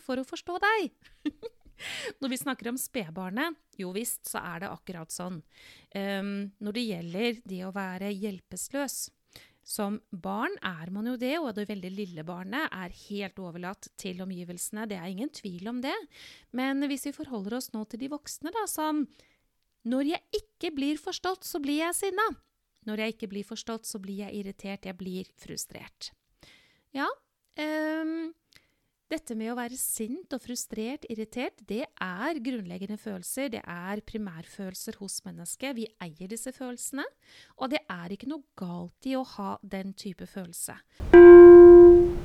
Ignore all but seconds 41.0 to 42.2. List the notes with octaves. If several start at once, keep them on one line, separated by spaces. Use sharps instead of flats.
F4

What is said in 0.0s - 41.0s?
for å forstå deg. Når vi snakker om spedbarnet, jo visst, så er det akkurat sånn. Um, når det gjelder det å være hjelpeløs som barn er man jo det, og det veldig lille barnet er helt overlatt til omgivelsene. Det er ingen tvil om det. Men hvis vi forholder oss nå til de voksne, da, som Når jeg ikke blir forstått, så blir jeg sinna. Når jeg ikke blir forstått, så blir jeg irritert, jeg blir frustrert. Ja, um, dette med å være sint og frustrert, irritert, det er grunnleggende følelser. Det er primærfølelser hos mennesket. Vi eier disse følelsene. Og det er ikke noe galt i å ha den type følelse.